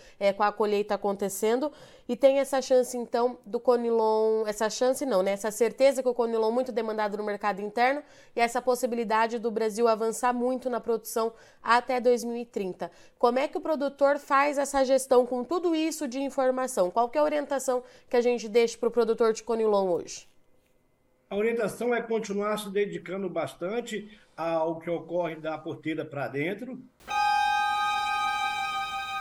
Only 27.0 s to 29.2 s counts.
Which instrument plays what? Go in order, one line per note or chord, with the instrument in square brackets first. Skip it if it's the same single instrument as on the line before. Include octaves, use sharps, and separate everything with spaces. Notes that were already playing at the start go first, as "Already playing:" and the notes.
[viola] G5 [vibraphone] G#5 [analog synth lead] D#6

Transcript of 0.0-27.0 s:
é, com a colheita acontecendo e tem essa chance, então, do Conilon, essa chance não, né? Essa certeza que o Conilon muito demandado no mercado interno e essa possibilidade do Brasil avançar muito na produção até 2030. Como é que o produtor faz essa gestão com tudo isso de informação, qual é a orientação que a gente deixa para o produtor de Conilon hoje? A orientação é continuar se dedicando bastante ao que ocorre da porteira para dentro,